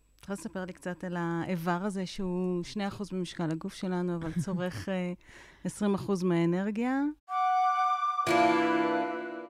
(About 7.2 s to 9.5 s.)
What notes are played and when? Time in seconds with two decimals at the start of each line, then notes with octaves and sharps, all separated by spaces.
7.29 F#5 D6
8.27 E3 A#3 D4 E4 F4 B4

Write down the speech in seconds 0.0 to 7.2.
צריכה לספר לי קצת על האיבר הזה, שהוא 2% ממשקל הגוף שלנו, אבל צורך uh, 20% מהאנרגיה,